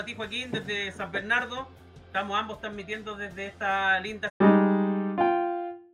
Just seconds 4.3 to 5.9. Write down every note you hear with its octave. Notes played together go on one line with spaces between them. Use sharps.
G3 G#3 D#4
F4 G5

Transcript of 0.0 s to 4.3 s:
ti, Joaquín, desde San Bernardo. Estamos ambos transmitiendo desde esta linda